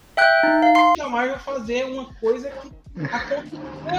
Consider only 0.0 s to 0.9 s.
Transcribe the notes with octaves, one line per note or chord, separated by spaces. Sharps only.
E5 G5 F#6 G6
D#4
F5
C6 C7